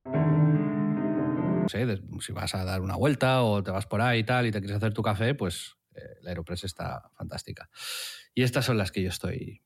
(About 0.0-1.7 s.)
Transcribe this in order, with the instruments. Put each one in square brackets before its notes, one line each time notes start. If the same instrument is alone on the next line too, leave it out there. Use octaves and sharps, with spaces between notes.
[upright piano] C3
[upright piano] D3 [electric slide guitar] D#3
[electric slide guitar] G#3
[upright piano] C3 [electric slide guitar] D#4
[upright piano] D3
[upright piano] F3 [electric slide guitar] G#3
[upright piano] G3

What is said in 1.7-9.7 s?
sé, si vas a dar una vuelta o te vas por ahí y tal y te quieres hacer tu café, pues eh, la Aeropress está fantástica. Y estas son las que yo estoy